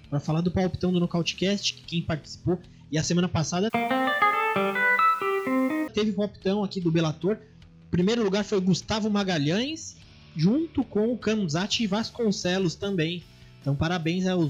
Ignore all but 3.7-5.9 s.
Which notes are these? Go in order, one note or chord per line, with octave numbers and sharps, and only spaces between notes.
A#3
C4
D5
G#4
A4
G3
B4
E6
G4
C4
D#4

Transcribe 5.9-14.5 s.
teve palpitão aqui do Belator. Primeiro lugar foi Gustavo Magalhães, junto com o Kamzati Vasconcelos também. Então, parabéns aos